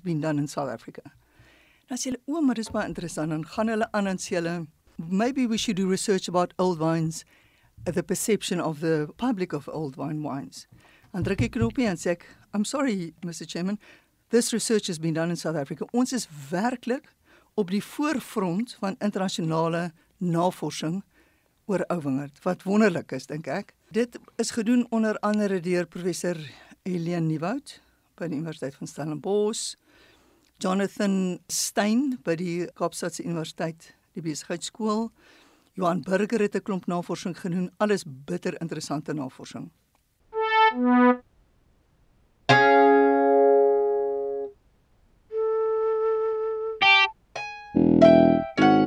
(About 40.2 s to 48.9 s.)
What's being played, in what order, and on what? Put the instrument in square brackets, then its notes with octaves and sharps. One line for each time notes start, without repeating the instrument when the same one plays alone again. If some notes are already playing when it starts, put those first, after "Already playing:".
[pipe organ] A4
B3
[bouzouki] C#4 G#4 F5
[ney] A4
[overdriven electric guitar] G4 [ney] A5
[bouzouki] G#5
[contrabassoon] E1
[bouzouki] E5 G5
[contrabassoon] G#1 [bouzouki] C#4 F#5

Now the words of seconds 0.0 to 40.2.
been done in South Africa. Dan sê hulle, "O, maar dis baie interessant." Dan gaan hulle aan en sê hulle, "Maybe we should do research about old wines, the perception of the public of old wine wines." Dan druk ek knoppie en sê ek, "I'm sorry Mr Chairman, this research has been done in South Africa." Ons is werklik op die voorfront van internasionale navorsing oor ouwingerd wat wonderlik is dink ek. Dit is gedoen onder andere deur professor Helene Nieuwoud by die Universiteit van Stellenbosch, Jonathan Stein by die Kaapstadse Universiteit, die Besigheidsskool. Johan Burger het 'n klomp navorsing gedoen, alles bitter interessante navorsing.